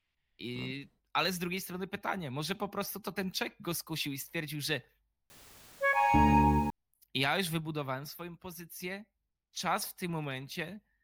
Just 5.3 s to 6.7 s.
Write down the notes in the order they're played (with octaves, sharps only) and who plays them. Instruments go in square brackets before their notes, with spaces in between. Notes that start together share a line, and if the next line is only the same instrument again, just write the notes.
[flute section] C#5
G#5 A#5
[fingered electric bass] D2 D3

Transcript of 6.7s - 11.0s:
ja już wybudowałem swoją pozycję, czas w tym momencie